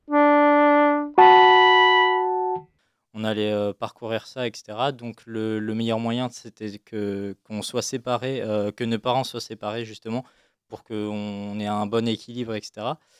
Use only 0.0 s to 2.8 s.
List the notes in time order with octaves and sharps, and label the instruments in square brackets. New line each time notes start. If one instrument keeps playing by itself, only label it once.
[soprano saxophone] D4
[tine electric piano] F#4 F#5 A5 [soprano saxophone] B5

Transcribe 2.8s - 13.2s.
on allait parcourir ça, etc. Donc le, le meilleur moyen, c'était que qu'on soit séparés, que nos parents soient séparés justement pour qu'on ait un bon équilibre, etc.